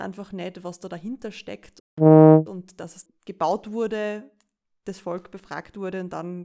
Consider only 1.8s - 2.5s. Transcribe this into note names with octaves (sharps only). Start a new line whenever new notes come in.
D#3